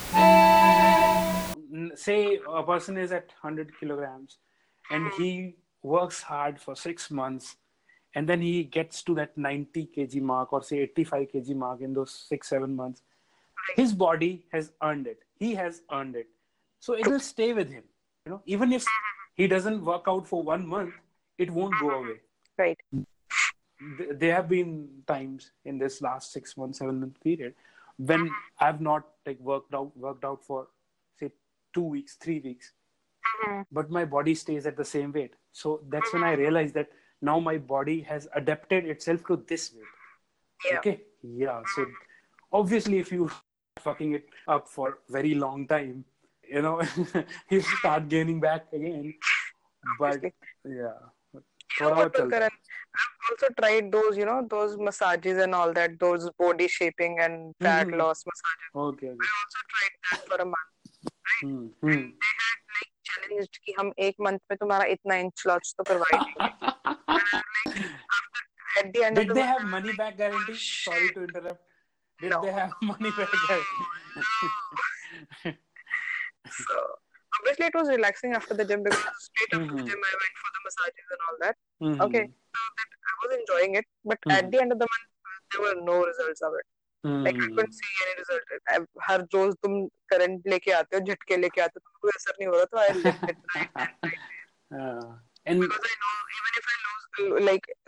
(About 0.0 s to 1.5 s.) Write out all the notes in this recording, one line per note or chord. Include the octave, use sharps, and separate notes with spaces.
F#3 E4 A5